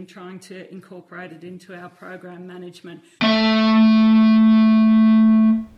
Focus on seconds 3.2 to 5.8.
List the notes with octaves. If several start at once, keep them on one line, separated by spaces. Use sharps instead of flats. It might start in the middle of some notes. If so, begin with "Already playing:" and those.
A3 E5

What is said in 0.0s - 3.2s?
and trying to incorporate it into our program management